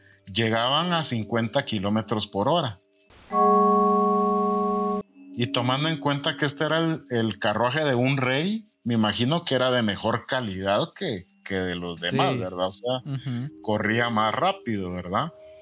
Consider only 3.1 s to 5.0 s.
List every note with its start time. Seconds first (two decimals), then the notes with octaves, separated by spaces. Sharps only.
3.30 G3 A3 G#4 D#5 F#5 C#6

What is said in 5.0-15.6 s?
Y tomando en cuenta que este era el, carruaje de un rey, me imagino que era de mejor calidad que, que de los demás, ¿verdad? O sea, corría más rápido, ¿verdad?